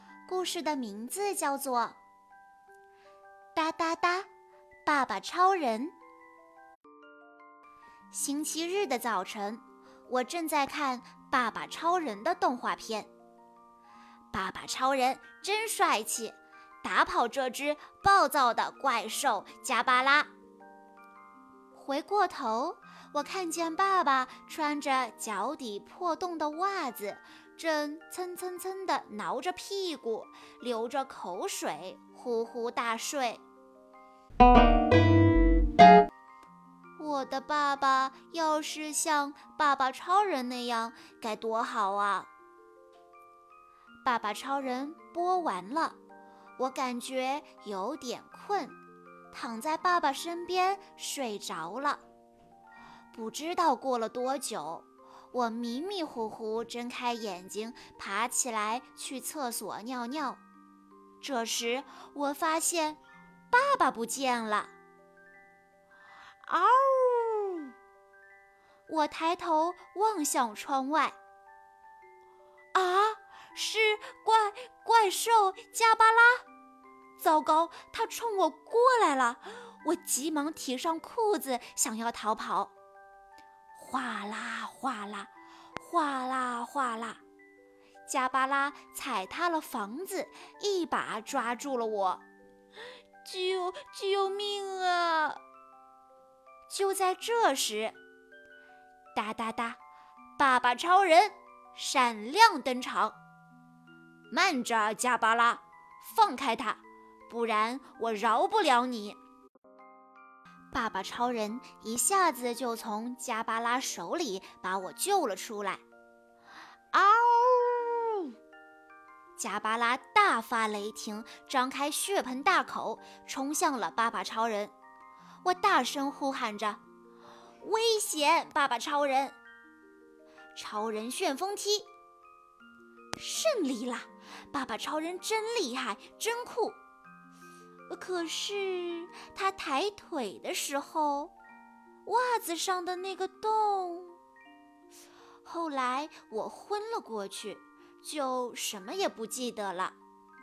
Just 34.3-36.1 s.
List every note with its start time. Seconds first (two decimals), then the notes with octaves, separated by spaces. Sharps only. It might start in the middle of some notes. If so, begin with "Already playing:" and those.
34.40 D#1 B3
34.55 A#3 D4 D#4
34.91 G2 E4 B4
35.35 F#1
35.79 F#3 D#4 G#4 F5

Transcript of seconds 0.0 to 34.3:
故事的名字叫做《哒哒哒，爸爸超人》。星期日的早晨，我正在看《爸爸超人》的动画片。爸爸超人真帅气，打跑这只暴躁的怪兽加巴拉。回过头，我看见爸爸穿着脚底破洞的袜子，正蹭蹭蹭地挠着屁股，流着口水，呼呼大睡。